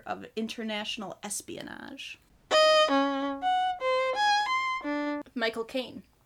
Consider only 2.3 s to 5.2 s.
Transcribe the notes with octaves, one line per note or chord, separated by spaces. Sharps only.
D#5
C#4
F#5
C5
G#5
C6
D4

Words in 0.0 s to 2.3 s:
of international espionage.